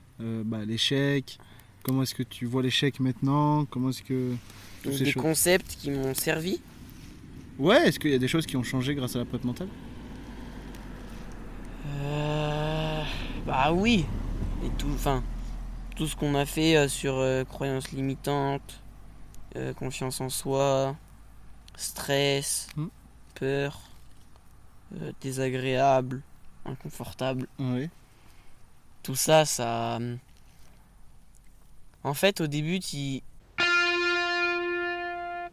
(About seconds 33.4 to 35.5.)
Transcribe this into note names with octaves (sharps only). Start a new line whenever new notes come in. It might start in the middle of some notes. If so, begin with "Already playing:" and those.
F4 F5